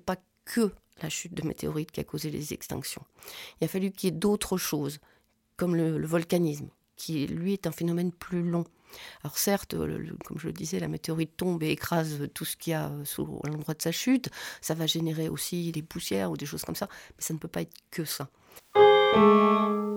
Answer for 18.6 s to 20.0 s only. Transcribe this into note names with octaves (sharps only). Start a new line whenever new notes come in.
G#4 C5 D6
G#3 A3 A4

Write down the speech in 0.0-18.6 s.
pas que la chute de météorites qui a causé les extinctions. Il a fallu qu'il y ait d'autres choses, comme le, volcanisme, qui lui est un phénomène plus long. Alors certes, comme je le disais, la météorite tombe et écrase tout ce qu'il y a sous l'endroit de sa chute. Ça va générer aussi des poussières ou des choses comme ça, mais ça ne peut pas être que ça.